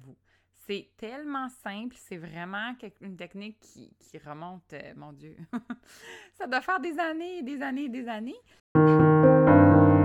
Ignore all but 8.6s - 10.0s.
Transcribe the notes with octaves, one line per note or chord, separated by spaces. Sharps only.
D#3
D#3
C4
G2
D#3